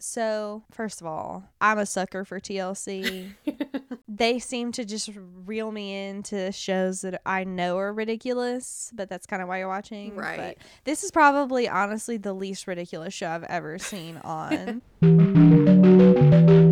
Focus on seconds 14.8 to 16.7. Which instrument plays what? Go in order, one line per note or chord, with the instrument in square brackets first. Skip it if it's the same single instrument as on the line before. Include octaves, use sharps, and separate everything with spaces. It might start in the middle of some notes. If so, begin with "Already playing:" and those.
[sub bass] E3 [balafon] G4
[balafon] G3
[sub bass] E3 [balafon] D4
[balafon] D3
[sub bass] F#3 [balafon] D5
[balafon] F#4
B4
[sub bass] D3 [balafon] B3
[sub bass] E3 [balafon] D5
[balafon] G4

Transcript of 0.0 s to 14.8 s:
So, first of all, I'm a sucker for TLC. they seem to just reel me into shows that I know are ridiculous, but that's kind of why you're watching. Right. But this is probably honestly the least ridiculous show I've ever seen on